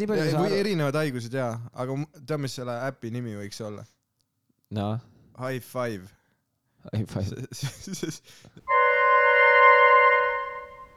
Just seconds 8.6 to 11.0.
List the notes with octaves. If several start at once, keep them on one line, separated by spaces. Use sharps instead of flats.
B4 C#5 D5 A#5 C6